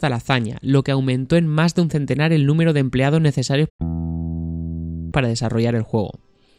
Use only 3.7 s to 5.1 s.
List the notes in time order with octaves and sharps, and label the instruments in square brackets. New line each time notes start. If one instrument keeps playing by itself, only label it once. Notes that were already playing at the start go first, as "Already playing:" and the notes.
[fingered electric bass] E2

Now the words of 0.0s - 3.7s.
tal hazaña, lo que aumentó en más de un centenar el número de empleados necesarios